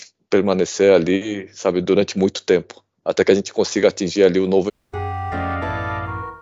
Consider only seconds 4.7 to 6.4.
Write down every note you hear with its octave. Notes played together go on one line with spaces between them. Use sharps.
F#2 G4 G#4 F#5
F2 F3 A3 C#4 C5 D5 D#5 F5
A1 F#2 B3 E4 A4 B4 A5 D6
F#4 A#4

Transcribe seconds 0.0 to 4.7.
permanecer ali, sabe, durante muito tempo, até que a gente consiga atingir ali o novo